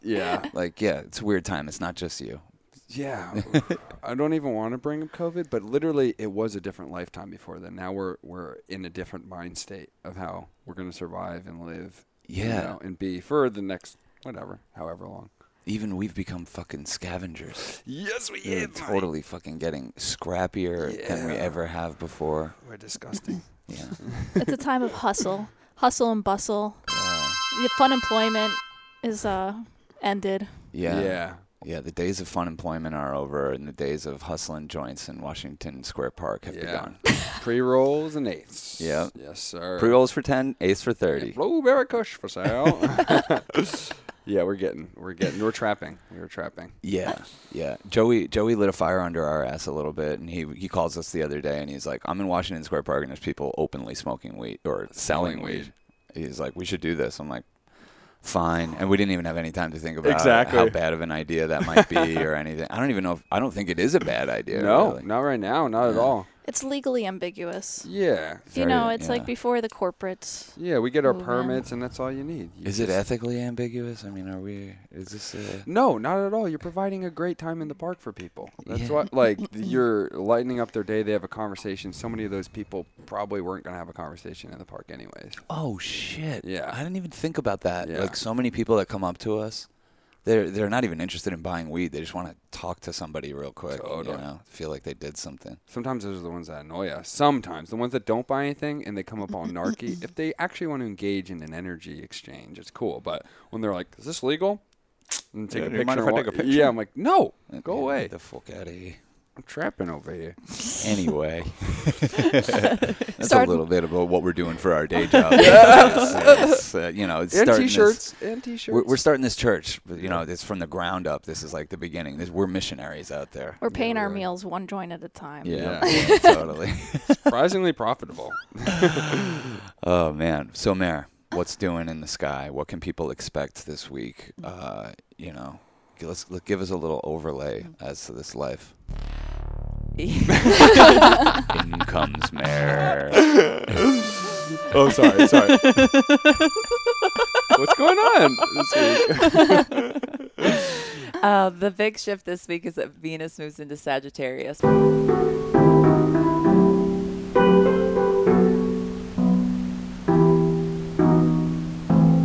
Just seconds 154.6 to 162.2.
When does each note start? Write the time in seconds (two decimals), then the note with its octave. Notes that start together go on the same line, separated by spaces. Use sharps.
154.63 D#3 A3 C4 G4 B4
155.08 F#4 A4
155.54 D#3 A3 C4 E4 G4
155.84 D#4 F#4
156.15 E4
156.44 F#3 A3 C4 E4 G4
157.36 F#3 A3 C4 G4 B4
157.66 A4 C5
157.96 G4 B4
158.26 F#3 B3 F#4 A4
159.18 F#3 B3
160.08 E3 B3 E4 G4
160.99 E3 B3 D#4 F#4
161.90 E3 A3 C4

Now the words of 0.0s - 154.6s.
Yeah. Like, yeah, it's a weird time. It's not just you. Yeah. I don't even want to bring up COVID, but literally it was a different lifetime before then. Now we're we're in a different mind state of how we're going to survive and live. You Yeah. know, and be for the next whatever, however long. Even we've become fucking scavengers. Yes, we We're totally fucking getting scrappier than we ever have before. We're disgusting. Yeah. It's a time of hustle, hustle and bustle. Yeah. The fun employment is uh ended. Yeah. yeah. Yeah, the days of fun employment are over, and the days of hustling joints in Washington Square Park have Yeah. begun. Pre rolls and eighths. Yep. Yes, sir. Pre rolls for ten, ace for thirty. Blueberry Kush for sale. yeah, we're getting, we're getting, we're trapping. we're trapping. Yeah, yeah. Joey Joey lit a fire under our ass a little bit, and he he calls us the other day, and he's like, "I'm in Washington Square Park, and there's people openly smoking weed or selling Selling weed." weed. He's like, "We should do this." I'm like, "Fine," and we didn't even have any time to think about Exactly. how bad of an idea that might be or anything. I don't even know. If, I don't think it is a bad idea. no, really. not right now, not at all. It's legally ambiguous. Yeah, you know, it's yeah. like before the corporates. yeah, we get our Move in. permits, and that's all you need. You Is it ethically ambiguous? I mean, are we? Is this? A, No, not at all. You're providing a great time in the park for people. That's Yeah. what, like, you're lightening up their day. They have a conversation. So many of those people probably weren't going to have a conversation in the park, anyways. oh shit! Yeah. I didn't even think about that. Yeah. Like so many people that come up to us, they're they're not even interested in buying weed. They just want to talk to somebody real quick. Totally. You know, feel like they did something. Sometimes those are the ones that annoy us. Sometimes the ones that don't buy anything and they come up all narky. If they actually want to engage in an energy exchange, it's cool. But when they're like, "Is this legal?" and take Yeah, a picture, mind if and I take a picture? yeah, I'm like, "No, go Yeah, away. The fuck out of here. I'm trapping over here." Anyway, that's Start- a little bit about what we're doing for our day job. It's, it's, uh, you know, it's And starting t-shirts, and t-shirts. We're, we're starting this church. You know, it's from the ground up. This is like the beginning. This, we're missionaries out there. We're paying our really. meals one joint at a time. Yeah, Yeah. yeah, totally. surprisingly profitable. Oh man. So Mayor, what's doing in the sky? What can people expect this week? Uh, you know, g- let's let, give us a little overlay as to this life. In comes Mare. oh, sorry, sorry. What's going on this week? Uh, the big shift this week is that Venus moves into Sagittarius